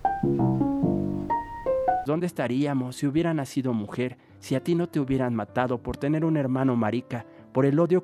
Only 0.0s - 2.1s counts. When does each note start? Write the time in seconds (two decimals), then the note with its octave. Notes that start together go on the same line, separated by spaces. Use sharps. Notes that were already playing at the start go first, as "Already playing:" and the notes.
0.05 G5
0.23 C#2
0.39 C2
0.60 C#4
0.83 G1
1.30 A#5
1.66 C5
1.88 F#5